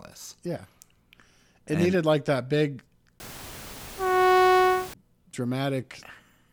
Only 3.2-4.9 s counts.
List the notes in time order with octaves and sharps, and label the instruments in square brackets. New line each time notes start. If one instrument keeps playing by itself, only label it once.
[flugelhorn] F#4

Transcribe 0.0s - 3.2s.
this. yeah. It And- needed like that big